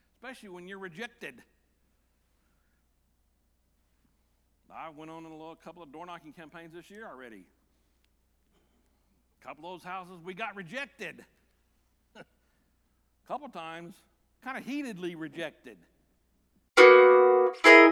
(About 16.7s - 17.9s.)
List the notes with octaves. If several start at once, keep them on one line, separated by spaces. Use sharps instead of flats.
A#3 B3 F#4
E4 G#4 A#4 D#5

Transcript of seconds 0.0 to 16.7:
Especially when you're rejected. I went on a little, couple of door knocking campaigns this year already. A couple of those houses we got rejected. a couple times, kind of heatedly rejected.